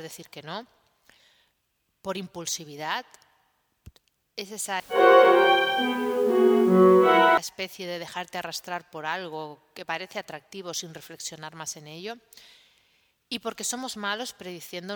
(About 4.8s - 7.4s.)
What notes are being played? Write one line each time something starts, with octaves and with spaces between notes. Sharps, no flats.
F4 G4 A#4 C5 C#5 F#5
G5
B3 G#4
A#3 F#4 G#4
F#3 B4
E4 F4 A#4 E5 F#5 B5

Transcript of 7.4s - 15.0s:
especie de dejarte arrastrar por algo que parece atractivo sin reflexionar más en ello, y porque somos malos prediciendo